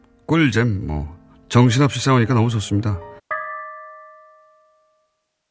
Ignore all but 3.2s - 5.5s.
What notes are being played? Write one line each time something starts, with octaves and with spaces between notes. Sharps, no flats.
D#5 D6 D#6 G#6 A6 B6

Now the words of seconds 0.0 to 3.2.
꿀잼 뭐 정신없이 싸우니까 너무 좋습니다.